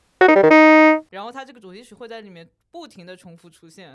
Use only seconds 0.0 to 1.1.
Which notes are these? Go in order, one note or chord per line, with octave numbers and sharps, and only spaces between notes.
F#4
D#4
G3
D#3
D#4